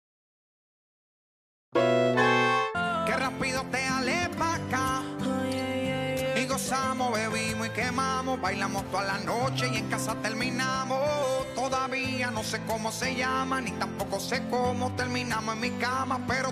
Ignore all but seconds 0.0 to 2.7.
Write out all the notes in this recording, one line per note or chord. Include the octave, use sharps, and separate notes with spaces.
B2 F4 B4 C#5 E5
A4 C5 G5 G#5 C#6 G#6 A6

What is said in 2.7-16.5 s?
que rápido te pa' acá. Bebimos y quemamos, bailamos toda la noche y en casa terminamos. Todavía no sé cómo se llama, ni tampoco sé cómo terminamos en mi cama, pero